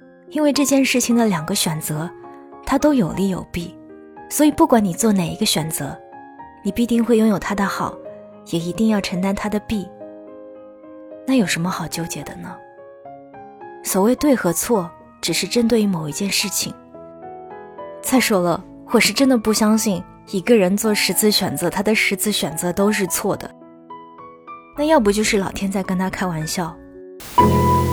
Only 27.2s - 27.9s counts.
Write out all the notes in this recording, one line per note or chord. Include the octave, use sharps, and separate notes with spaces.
F1 F2 F3 G#3 B5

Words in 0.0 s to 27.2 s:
因为这件事情的两个选择，它都有利有弊，所以不管你做哪一个选择，你必定会拥有它的好，也一定要承担它的弊。那有什么好纠结的呢？所谓对和错，只是针对于某一件事情。再说了，我是真的不相信一个人做十次选择，他的十次选择都是错的。那要不就是老天在跟他开玩笑。